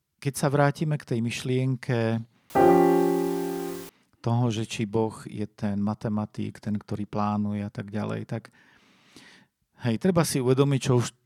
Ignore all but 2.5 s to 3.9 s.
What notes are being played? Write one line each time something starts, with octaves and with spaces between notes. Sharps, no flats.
F3 C#4 G4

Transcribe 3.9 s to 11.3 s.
toho, že či Boh je ten matematik, ten, ktorý plánuje a tak ďalej, tak hej, treba si uvedomiť, čo už